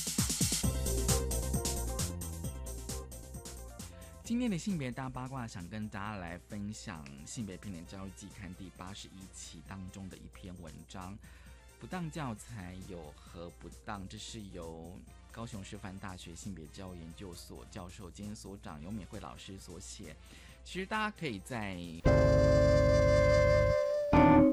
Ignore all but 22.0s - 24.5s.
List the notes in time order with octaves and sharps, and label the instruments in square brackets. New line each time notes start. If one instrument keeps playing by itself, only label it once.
[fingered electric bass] G#1 D2 C3 [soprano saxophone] C5 [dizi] D5
[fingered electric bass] D#1 E2 [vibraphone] C4 D#4 C#5 [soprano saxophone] D4